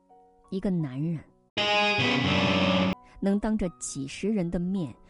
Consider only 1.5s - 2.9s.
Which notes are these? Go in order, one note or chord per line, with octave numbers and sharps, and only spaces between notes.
G#4 D#5
C#3 B3
F#2 D4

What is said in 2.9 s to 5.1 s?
能当着几十人的面